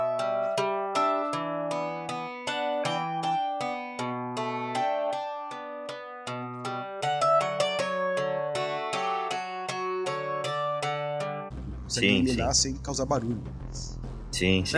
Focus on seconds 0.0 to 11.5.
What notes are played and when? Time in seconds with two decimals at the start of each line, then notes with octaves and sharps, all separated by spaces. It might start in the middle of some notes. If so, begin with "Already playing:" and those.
Already playing: B2 E5
0.19 G3
0.58 G3
0.95 D4 E5
1.33 E3
1.71 B3
2.09 B3
2.47 D4 F#5
2.85 E3 G5
3.23 D4 G5
3.61 B3
3.99 B2
4.37 A3
4.75 D4 G5
5.13 D4
5.51 B3
5.89 B3
6.27 B2
6.65 G3
7.02 D3 F#5
7.21 E5
7.41 F#3 F#5
7.60 D5
7.79 F#3 C#5
8.17 D3
8.55 A3 F#4
8.93 F#3 G4
9.31 F#3 F#4
9.69 F#3 F#4
10.06 D3 C#5
10.44 D3 D5
10.83 D3 F#5
11.20 G3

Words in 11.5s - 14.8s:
Você sim, eliminar sim. sem causar barulho. Sim, sim.